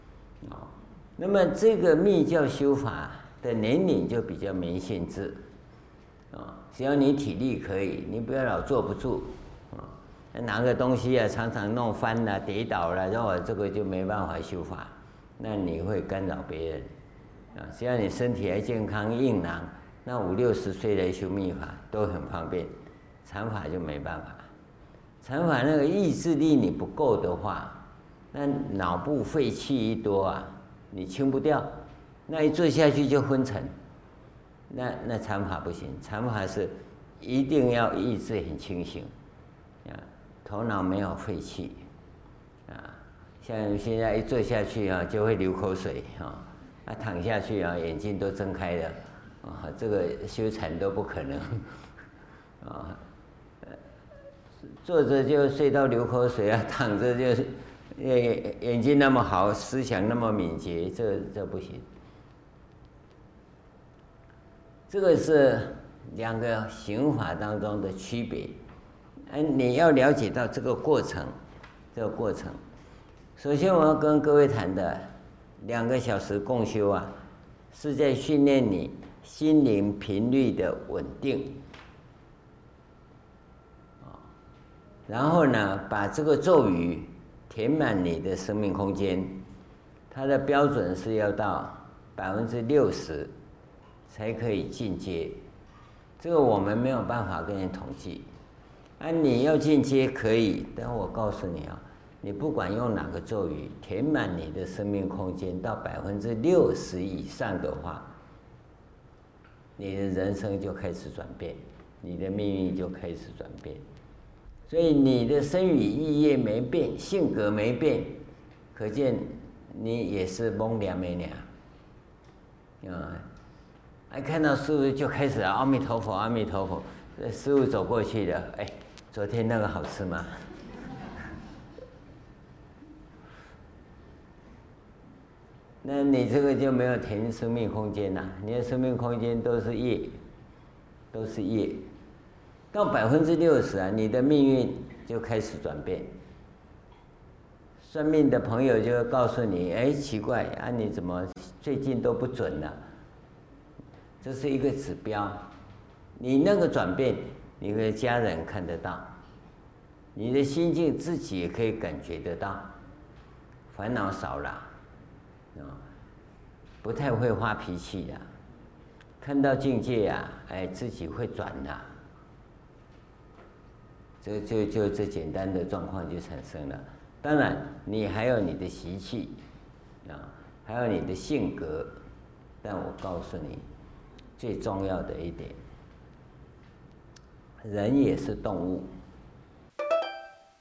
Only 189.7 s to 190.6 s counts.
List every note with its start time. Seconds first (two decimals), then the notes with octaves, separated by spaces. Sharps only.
189.79 D5
189.91 E5
190.02 G5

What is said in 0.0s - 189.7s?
啊。那么这个密教修法的年龄就比较没限制。啊，只要你体力可以，你不要老坐不住，啊，拿个东西啊，常常弄翻了、跌倒了，然后这个就没办法修法，那你会干扰别人，啊，只要你身体还健康、硬朗，那五六十岁来修密法都很方便，禅法就没办法，禅法那个意志力你不够的话，那脑部废气一多啊，你清不掉，那一坐下去就昏沉。那那禅法不行，禅法是一定要意志很清醒，啊，头脑没有废气，啊，像现在一坐下去啊，就会流口水啊，啊躺下去啊，眼睛都睁开了，啊，这个修禅都不可能，啊，坐着就睡到流口水啊，躺着就眼眼睛那么好，思想那么敏捷，这这不行。这个是两个行法当中的区别，嗯，你要了解到这个过程，这个过程。首先，我要跟各位谈的两个小时共修啊，是在训练你心灵频率的稳定，然后呢，把这个咒语填满你的生命空间，它的标准是要到百分之六十。才可以进阶，这个我们没有办法跟你统计。啊，你要进阶可以，但我告诉你啊，你不管用哪个咒语填满你的生命空间到百分之六十以上的话，你的人生就开始转变，你的命运就开始转变。所以你的生语意业没变，性格没变，可见你也是蒙凉没凉啊。哎，看到师傅就开始阿弥陀佛，阿弥陀佛。师傅走过去的，哎，昨天那个好吃吗？那你这个就没有填生命空间呐，你的生命空间都是业，都是业。到百分之六十啊，你的命运就开始转变。算命的朋友就会告诉你，哎，奇怪啊，你怎么最近都不准呢？这是一个指标，你那个转变，你的家人看得到，你的心境自己也可以感觉得到，烦恼少了，啊，不太会发脾气的，看到境界呀，哎，自己会转的，这就就这简单的状况就产生了。当然，你还有你的习气，啊，还有你的性格，但我告诉你。最重要的一点，人也是动物，